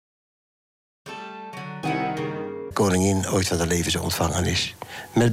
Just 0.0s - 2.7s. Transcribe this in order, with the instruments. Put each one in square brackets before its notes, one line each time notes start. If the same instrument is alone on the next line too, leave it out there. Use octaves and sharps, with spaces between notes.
[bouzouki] G3 A3 A4
D3 F#3
[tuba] C2 [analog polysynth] D#3 [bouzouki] E4 F#5 G#5
[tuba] G2 [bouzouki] C#3 A#3